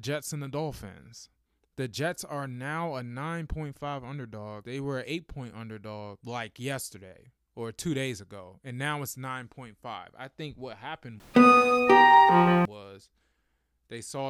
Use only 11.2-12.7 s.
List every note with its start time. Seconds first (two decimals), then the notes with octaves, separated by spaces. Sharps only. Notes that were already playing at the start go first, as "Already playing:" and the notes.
11.36 B3 D#6
11.90 G4 A#5
12.32 F3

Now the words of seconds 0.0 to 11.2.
Jets and the Dolphins. The Jets are now a 9.5 underdog. They were an 8 point underdog like yesterday or two days ago, and now it's 9.5. I think what happened